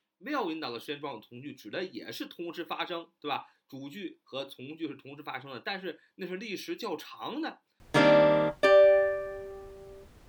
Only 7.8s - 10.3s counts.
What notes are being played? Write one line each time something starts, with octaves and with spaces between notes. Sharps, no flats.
D#3 G3 A#3 C4 D4
G4 D5